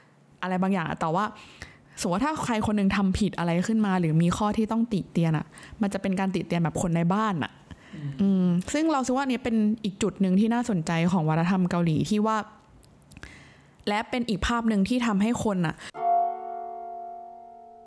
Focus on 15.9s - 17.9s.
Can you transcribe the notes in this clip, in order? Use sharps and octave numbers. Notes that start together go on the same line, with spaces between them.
A#3 F#4 A4 F5